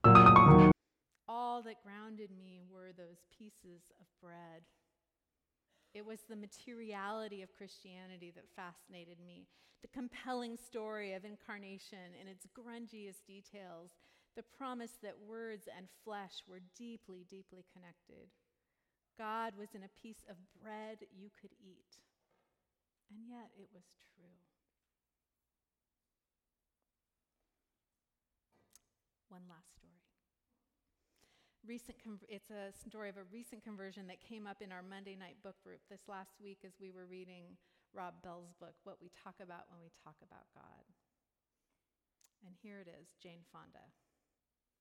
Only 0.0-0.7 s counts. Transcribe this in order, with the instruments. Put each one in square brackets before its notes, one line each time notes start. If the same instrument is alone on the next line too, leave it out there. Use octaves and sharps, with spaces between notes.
[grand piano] A#2 F#3 E6
D#6
D#6
C#6
D#2 D#3 F#3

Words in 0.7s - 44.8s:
All that grounded me were those pieces of bread. It was the materiality of Christianity that fascinated me, the compelling story of incarnation in its grungiest details, the promise that words and flesh were deeply, deeply connected. God was in a piece of bread you could eat. And yet it was true. One last story. Recent com- it's a story of a recent conversion that came up in our Monday night book group this last week as we were reading Rob Bell's book, What We Talk About When We Talk About God. And here it is Jane Fonda.